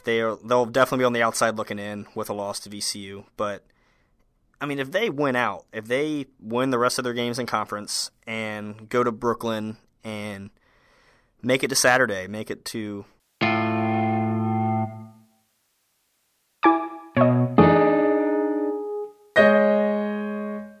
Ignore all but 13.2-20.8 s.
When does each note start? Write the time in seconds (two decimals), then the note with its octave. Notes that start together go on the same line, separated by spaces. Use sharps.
13.43 A2 F4
16.63 E4 G#5 D6
17.17 B2 C#5 D#5
17.58 F#2 E3 A3 D4 D#4 G#4
19.36 G#3 C#5 D#5 G6 A#6